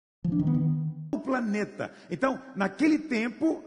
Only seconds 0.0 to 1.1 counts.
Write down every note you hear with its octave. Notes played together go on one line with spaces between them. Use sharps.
F3
D4
D#3
B3
D#3